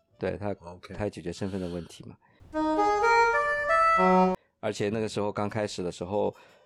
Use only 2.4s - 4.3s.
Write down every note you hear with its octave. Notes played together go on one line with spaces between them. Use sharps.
D#4
G#4
A#4
D5
E5
F#3